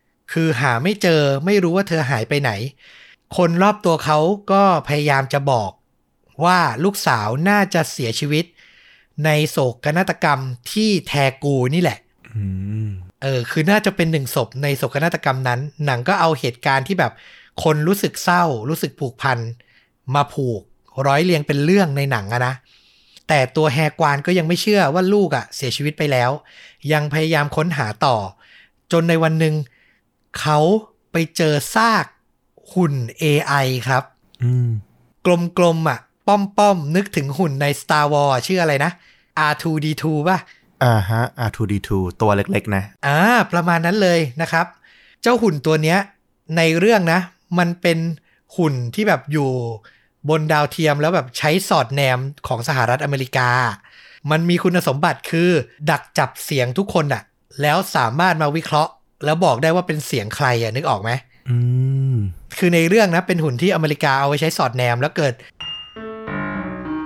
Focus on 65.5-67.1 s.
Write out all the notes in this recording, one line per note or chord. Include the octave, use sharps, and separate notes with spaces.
F7
A3
G1
B1
D#3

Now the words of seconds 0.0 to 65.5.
คือหาไม่เจอไม่รู้ว่าเธอหายไปไหนคนรอบตัวเขาก็พยายามจะบอกว่าลูกสาวน่าจะเสียชีวิตในโศกนาฏกรรมที่แทกูนี่แหละอืมเออ คือน่าจะเป็นหนึ่งศพในโศกนาฏกรรมนั้น หนังก็เอาเหตุการณ์ที่แบบคนรู้สึกเศร้า รู้สึกผูกพันมาผูกร้อยเรียงเป็นเรื่องในหนังอะนะแต่ตัวแฮกวานก็ยังไม่เชื่อว่าลูกอะเสียชีวิตไปแล้วยังพยายามค้นหาต่อจนในวันหนึ่งเขาไปเจอซาก หุ่น AI ครับ อืม กลมๆอะป้อมๆ นึกถึงหุ่นใน Star Wars ชื่ออะไรนะ R2D2 ป่ะ อ่าฮะ R2D2 ตัวเล็กๆ นะ อ่าประมาณนั้นเลยนะครับเจ้าหุ่นตัวเนี้ยในเรื่องนะมันเป็นหุ่นที่แบบอยู่บนดาวเทียมแล้วแบบใช้สอดแนมของสหรัฐอเมริกามันมีคุณสมบัติคือดักจับเสียงทุกคนอะแล้วสามารถมาวิเคราะห์แล้วบอกได้ว่าเป็นเสียงใครอะนึกออกไหมอืมคือในเรื่องนะเป็นหุ่นที่อเมริกาเอาไว้ใช้สอดแนม แล้วเกิด